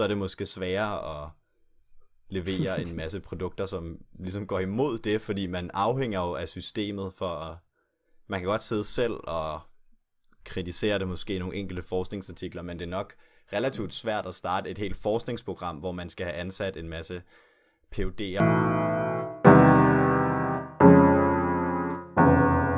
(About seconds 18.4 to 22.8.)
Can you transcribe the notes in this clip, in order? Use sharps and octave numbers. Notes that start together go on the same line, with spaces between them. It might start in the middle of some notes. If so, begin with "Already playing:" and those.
Already playing: B1 A2 E3
E2 C3 D#3 G3 B3
F2 C#3 F3 G#3 C#4
F1 E2 C#3